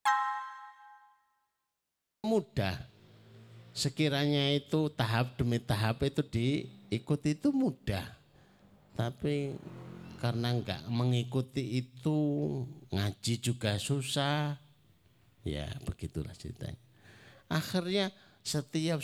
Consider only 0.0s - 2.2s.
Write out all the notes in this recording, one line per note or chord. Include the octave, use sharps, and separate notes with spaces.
G#5 C6 E6 G6 A#6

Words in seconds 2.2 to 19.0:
mudah. Sekiranya itu tahap demi tahap itu di ikut itu mudah. Tapi karena nggak mengikuti itu ngaji juga susah. Ya begitulah ceritanya. Akhirnya setiap